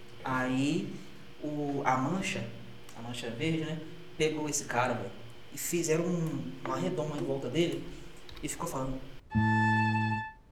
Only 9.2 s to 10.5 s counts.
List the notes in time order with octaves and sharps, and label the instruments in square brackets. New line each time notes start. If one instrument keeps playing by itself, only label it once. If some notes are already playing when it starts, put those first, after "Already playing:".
[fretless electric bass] A2 [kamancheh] A5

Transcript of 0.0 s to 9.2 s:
Aí o, a mancha, a mancha verde, né? Pegou esse cara, velho. E fizeram um, uma redoma em volta dele e ficou falando.